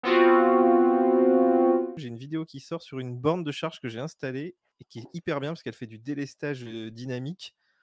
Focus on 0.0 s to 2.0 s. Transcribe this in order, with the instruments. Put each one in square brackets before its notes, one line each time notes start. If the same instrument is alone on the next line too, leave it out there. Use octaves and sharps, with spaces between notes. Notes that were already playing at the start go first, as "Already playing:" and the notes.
[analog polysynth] B3 C4 F4 F#4